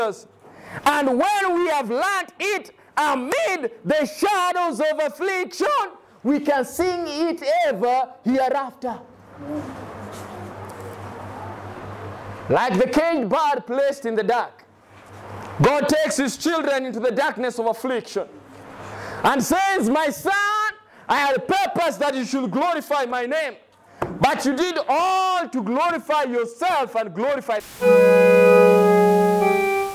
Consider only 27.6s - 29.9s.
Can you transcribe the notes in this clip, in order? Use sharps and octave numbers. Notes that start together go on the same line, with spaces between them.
F#3 G#3 G#4 B4
G4